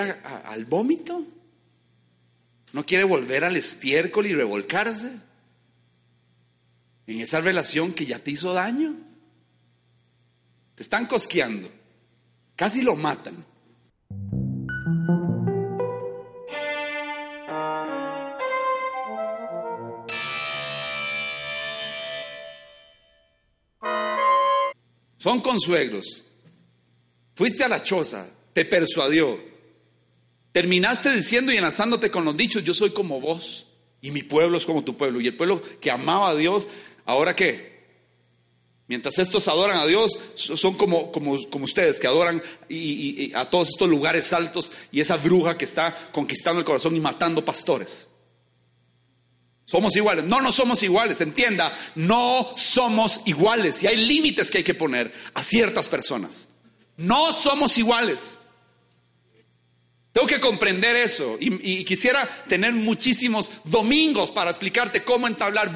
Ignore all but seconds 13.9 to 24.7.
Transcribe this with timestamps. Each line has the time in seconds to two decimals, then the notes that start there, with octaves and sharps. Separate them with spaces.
14.11 G2
14.32 C2
14.69 F#6
14.86 E3
15.09 F3
15.29 A#2
15.47 G4
15.80 B4
16.51 D4
17.47 D#3
17.88 C#4
18.39 C5
18.94 G5
19.06 A3
19.17 E5
19.36 A#3
19.50 F3
19.64 A#4
19.76 A#2
20.10 D5 E5
23.83 A3 F4 B4 D#5 B5 C6
24.17 C#5 C6